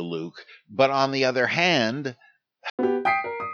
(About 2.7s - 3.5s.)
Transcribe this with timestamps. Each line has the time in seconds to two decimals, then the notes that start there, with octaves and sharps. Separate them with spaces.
2.79 B3 G4
3.05 G5 D#6 B6 C7 D7
3.24 A#4
3.40 D#6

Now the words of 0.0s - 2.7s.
Luke. But on the other hand,